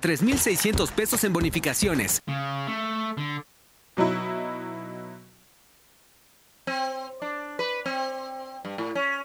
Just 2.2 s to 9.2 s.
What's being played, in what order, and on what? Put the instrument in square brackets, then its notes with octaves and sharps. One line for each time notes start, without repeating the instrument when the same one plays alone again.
[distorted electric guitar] C#3
A3
D3
[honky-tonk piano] B2 F#3 D#4 E4
[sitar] C4
D4
B4
C4
G2
A2
C#4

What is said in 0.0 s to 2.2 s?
3,600 pesos en bonificaciones.